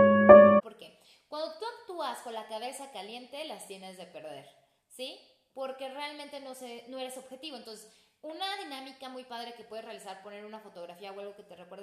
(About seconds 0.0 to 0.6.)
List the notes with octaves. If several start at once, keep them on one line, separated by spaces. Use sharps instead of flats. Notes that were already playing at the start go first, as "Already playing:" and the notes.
Already playing: G#2 C#5
D5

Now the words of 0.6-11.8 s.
¿Por qué? Cuando tú actúas con la cabeza caliente, las tienes de perder, ¿sí? Porque realmente no, se, no eres objetivo. Entonces, una dinámica muy padre que puedes realizar, poner una fotografía o algo que te recuerde